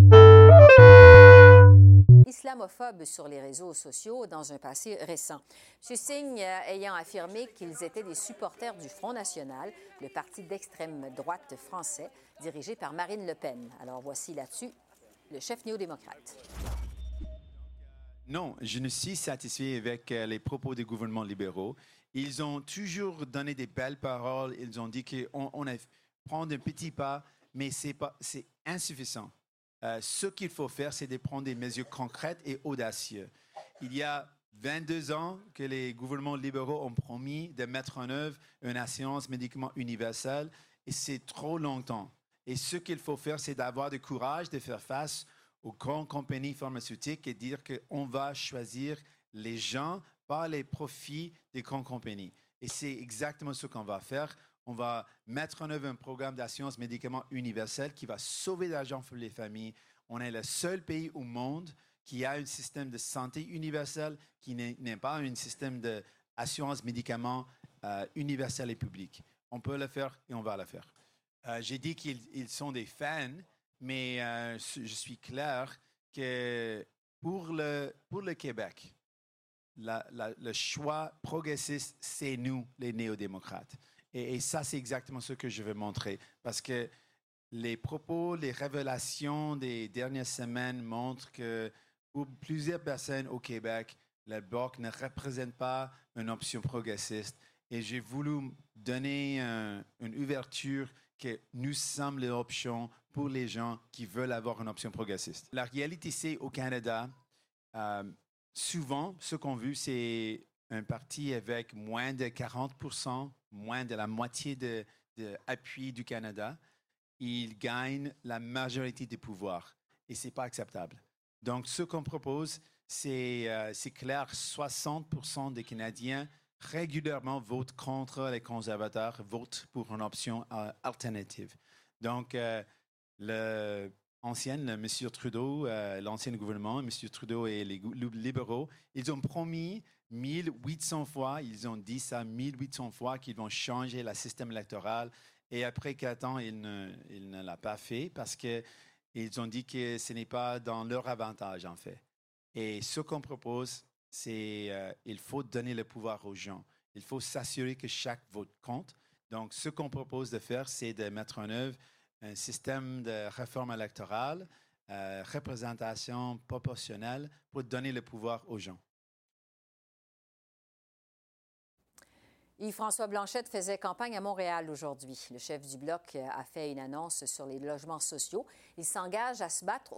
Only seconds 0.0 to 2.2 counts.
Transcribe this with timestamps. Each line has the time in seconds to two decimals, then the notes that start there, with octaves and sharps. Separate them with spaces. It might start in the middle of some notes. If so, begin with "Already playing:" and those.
Already playing: G2
0.12 A4
0.50 E5
0.59 D5
0.69 C5
0.77 A2 B4
0.89 G2
1.02 F2
1.14 G2
2.09 B2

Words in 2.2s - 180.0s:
islamophobes sur les réseaux sociaux dans un passé récent. M. Singh euh, ayant affirmé qu'ils étaient des supporters du Front national, le parti d'extrême droite français, dirigé par Marine Le Pen. Alors voici là-dessus le chef néo-démocrate. Non, je ne suis satisfait avec euh, les propos des gouvernements libéraux. Ils ont toujours donné des belles paroles. Ils ont dit qu'on on prend un petit pas, mais c'est insuffisant. Euh, ce qu'il faut faire, c'est de prendre des mesures concrètes et audacieuses. Il y a 22 ans que les gouvernements libéraux ont promis de mettre en œuvre une assurance médicament universelle et c'est trop longtemps. Et ce qu'il faut faire, c'est d'avoir le courage de faire face aux grandes compagnies pharmaceutiques et dire qu'on va choisir les gens par les profits des grandes compagnies. Et c'est exactement ce qu'on va faire. On va mettre en œuvre un programme d'assurance médicament universel qui va sauver l'argent pour les familles. On est le seul pays au monde qui a un système de santé universel, qui n'est pas un système d'assurance médicaments euh, universel et public. On peut le faire et on va le faire. Euh, j'ai dit qu'ils sont des fans, mais euh, je suis clair que pour le, pour le Québec, le choix progressiste, c'est nous, les néo-démocrates. Et, ça, c'est exactement ce que je veux montrer. Parce que les propos, les révélations des dernières semaines montrent que pour plusieurs personnes au Québec, le Bloc ne représente pas une option progressiste. Et j'ai voulu donner une ouverture que nous sommes l'option pour les gens qui veulent avoir une option progressiste. La réalité, c'est au Canada, euh, souvent, ce qu'on veut, c'est un parti avec moins de 40% moins de la moitié de, de du Canada. Il gagne la majorité des pouvoirs. Et ce n'est pas acceptable. Donc, ce qu'on propose, c'est euh, clair, 60% des Canadiens régulièrement votent contre les conservateurs, votent pour une option euh, alternative. Donc, euh, M. Trudeau, l'ancien gouvernement, M. Trudeau et les libéraux, ils ont promis 1800 fois, ils ont dit ça 1800 fois qu'ils vont changer le système électoral. Et après quatre ans, ils ne, ils ne l'ont pas fait parce que ils ont dit que ce n'est pas dans leur avantage, en fait. Et ce qu'on propose, c'est euh, faut donner le pouvoir aux gens. Il faut s'assurer que chaque vote compte. Donc, ce qu'on propose de faire, c'est de mettre en œuvre un système de réforme électorale, euh, représentation proportionnelle pour donner le pouvoir aux gens. Yves-François Blanchette faisait campagne à Montréal aujourd'hui. Le chef du Bloc a fait une annonce sur les logements sociaux. Il s'engage à se battre